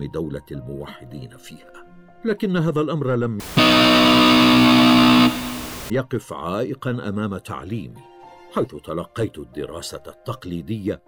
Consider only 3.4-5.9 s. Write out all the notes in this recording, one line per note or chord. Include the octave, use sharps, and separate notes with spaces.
B3 D#4